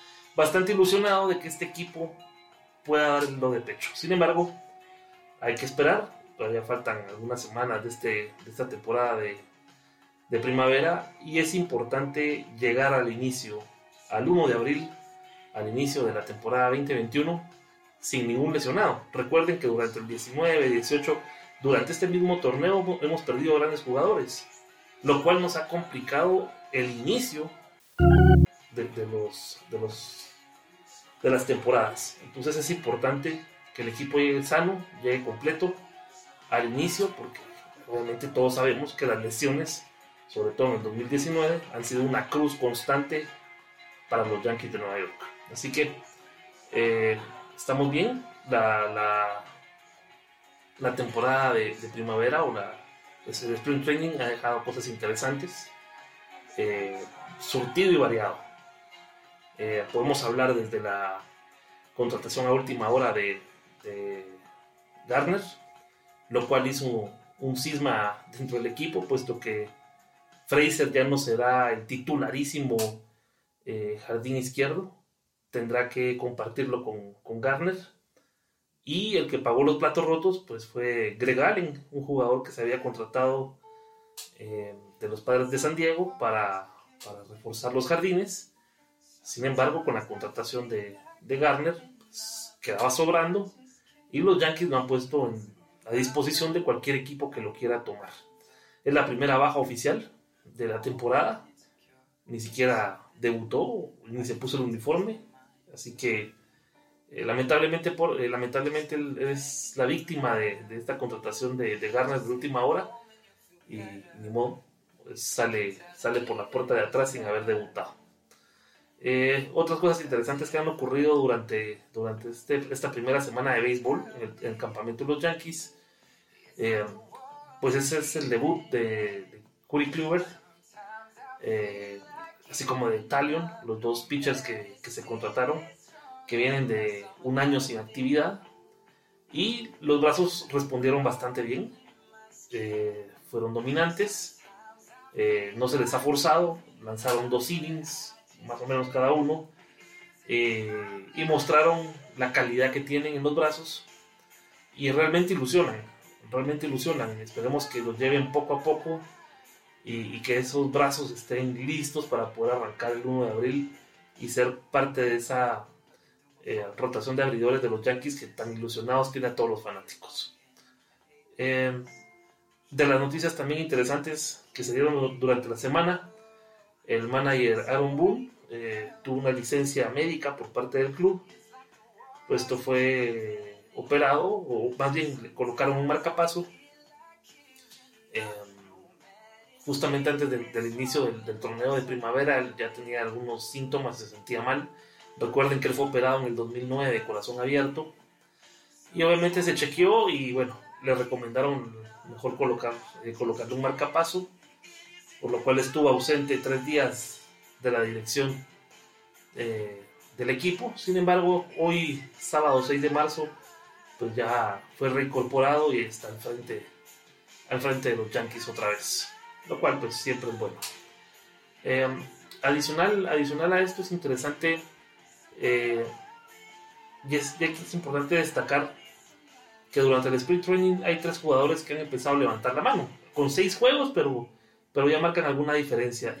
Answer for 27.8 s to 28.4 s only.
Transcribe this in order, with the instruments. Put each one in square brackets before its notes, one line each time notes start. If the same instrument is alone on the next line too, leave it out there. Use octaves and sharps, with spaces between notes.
[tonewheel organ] D#2 C#3 F3 F4 F5
G5
F#4 F#5